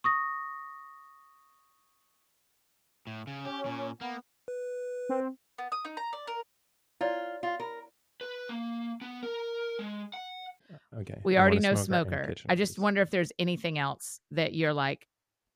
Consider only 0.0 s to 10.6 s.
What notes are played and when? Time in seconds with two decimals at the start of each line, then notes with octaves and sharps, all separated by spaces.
0.04 C#6 D#6 A#6
3.07 A2
3.27 C#3
3.45 C#4 G4
3.66 A#2
4.01 A#3 B3
4.48 B4
5.09 C4
5.58 B3
5.72 D#6
5.85 D#4
5.97 A#5
6.13 D5
6.27 A#4
7.01 E4 F4 C#5 D5
7.43 F4
7.60 A#4
8.21 B4
8.49 A#3
9.01 B3
9.23 A#4
9.79 G#3
10.14 F#5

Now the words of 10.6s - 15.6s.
Okay, We I already know smoker smoker. I just wonder if there's anything else that you're like,